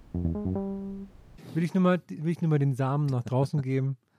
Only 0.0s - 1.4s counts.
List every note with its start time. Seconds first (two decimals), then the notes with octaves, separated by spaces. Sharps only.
0.14 F2
0.25 E2
0.35 G#3
0.45 F#2
0.55 G3